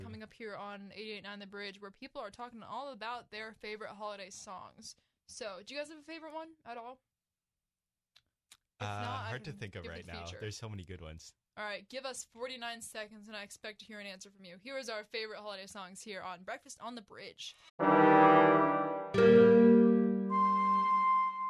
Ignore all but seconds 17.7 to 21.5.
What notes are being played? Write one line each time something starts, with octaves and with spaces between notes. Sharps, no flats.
D#3 E3 G3 D4
G3 A#3
C6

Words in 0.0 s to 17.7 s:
coming up here on 889 The Bridge where people are talking all about their favorite holiday songs. So, do you guys have a favorite one at all? Uh, not, I hard to can think of give the right now. feature. There's so many good ones. All right, give us 49 seconds, and I expect to hear an answer from you. Here is our favorite holiday songs here on Breakfast on the Bridge.